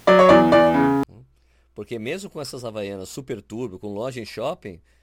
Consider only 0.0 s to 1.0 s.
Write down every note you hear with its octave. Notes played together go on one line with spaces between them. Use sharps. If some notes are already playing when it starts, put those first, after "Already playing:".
F#3 D5
C#5
E2 D5
E2 D5
C#3